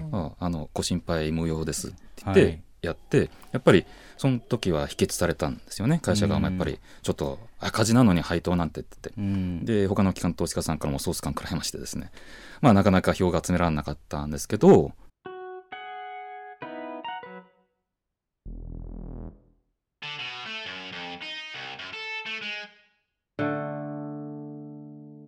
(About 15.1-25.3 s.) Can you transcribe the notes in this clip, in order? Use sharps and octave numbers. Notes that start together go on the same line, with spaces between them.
F#4
G#4 F#5
B3 D#4 E4 B4
F#5 A#5
F#3 B4
E1
D3
B2
A3
F#2
F2
D#4
C2
F#2
A4
A3
G#3
D3 A3